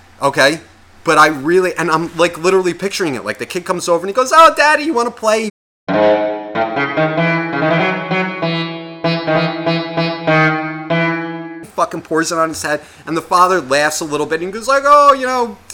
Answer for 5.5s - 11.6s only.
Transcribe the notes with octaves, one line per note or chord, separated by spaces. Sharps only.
F#2
G#2
A2
C#3
D#3
E3
C#3
D#3
E3
F#3
F#3
E3
E3
D#3
E3
E3
E3
D#3
E3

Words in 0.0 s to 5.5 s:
okay? But I really, and I'm like literally picturing it. Like the kid comes over and he goes, "Oh, daddy, you want to play?" He